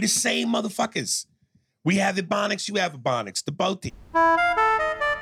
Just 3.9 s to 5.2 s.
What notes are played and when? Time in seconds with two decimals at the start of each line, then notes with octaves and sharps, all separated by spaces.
4.14 E4
4.37 F5
4.57 A4
4.79 D#5
5.01 D5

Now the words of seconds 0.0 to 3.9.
the same motherfuckers. We have Ebonics, you have Ebonics, the both of